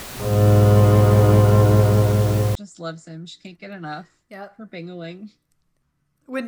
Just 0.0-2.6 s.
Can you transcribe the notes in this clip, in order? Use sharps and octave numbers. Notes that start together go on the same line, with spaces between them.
B1 G#2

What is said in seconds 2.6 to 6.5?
just loves him. She can't get enough. Yep. for bingling. When